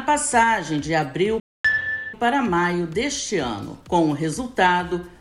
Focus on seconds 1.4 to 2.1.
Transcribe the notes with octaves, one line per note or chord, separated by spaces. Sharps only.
A6